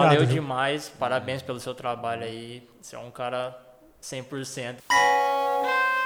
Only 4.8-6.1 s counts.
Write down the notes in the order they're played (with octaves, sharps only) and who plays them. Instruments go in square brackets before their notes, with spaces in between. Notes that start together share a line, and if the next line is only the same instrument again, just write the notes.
[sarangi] C#4 [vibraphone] B4 F#5 G#5 [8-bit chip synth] B5 A#6 B6
[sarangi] C5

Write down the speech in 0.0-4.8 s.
Valeu demais, parabéns pelo seu trabalho aí. Você é um cara 100%